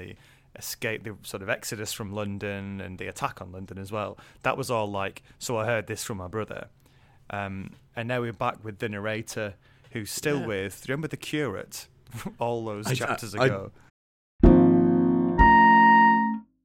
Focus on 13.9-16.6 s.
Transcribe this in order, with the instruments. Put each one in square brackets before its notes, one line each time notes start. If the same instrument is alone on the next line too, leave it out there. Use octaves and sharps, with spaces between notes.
[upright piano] G#1 F3 [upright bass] A#3 C4
[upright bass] A3 C#4 [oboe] A#5